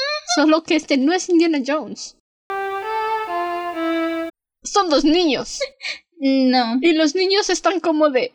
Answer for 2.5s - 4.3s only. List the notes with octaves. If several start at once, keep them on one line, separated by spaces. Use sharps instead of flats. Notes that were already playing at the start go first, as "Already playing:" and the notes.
Already playing: G4
A4
F4
E4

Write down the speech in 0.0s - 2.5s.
Solo que este no es Indiana Jones.